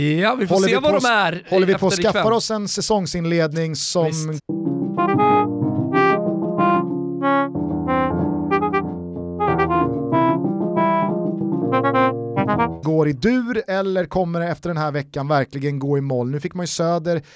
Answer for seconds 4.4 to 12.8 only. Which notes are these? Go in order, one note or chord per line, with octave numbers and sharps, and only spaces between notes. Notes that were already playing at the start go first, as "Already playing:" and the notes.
E3 G3
C#3 F3
E3 G3
E3 G3 F4
G4
G#2 C3 G#4
G2 A#2
G#2 C3
C3 E3
C#3 F3 G4
F3 G#3
E3 G3
F3 G#3
E3 G3 F4
C#3 F3
C#3 F3
C#4
E2 G2
E2 G2
C4
F2
E2 G2
G4
G#4
G4
F2
F2
G#4
E2 G4
G4
E2
E3 F4
A#2 C#3
A#2 C#3
C3 E3 E4
C#3 F3
E3 G3
F3 G#3
E3 G3 E4
G3
F3 G#3
E3 G3
E3 G3
C#3 F3
A#2 C#3
C4
C#4
C4
G#2 C3 G3
G#3
E2
A#3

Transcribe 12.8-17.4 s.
går i dur eller kommer det efter den här veckan verkligen gå i mål? Nu fick man ju Söder